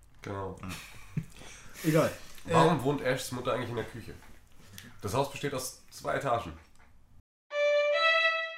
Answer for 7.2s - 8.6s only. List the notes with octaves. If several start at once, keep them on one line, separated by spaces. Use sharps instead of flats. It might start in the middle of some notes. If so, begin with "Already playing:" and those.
D5
E5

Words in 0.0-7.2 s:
Genau. Egal. Warum wohnt Ashs Mutter eigentlich in der Küche? Das Haus besteht aus zwei Etagen.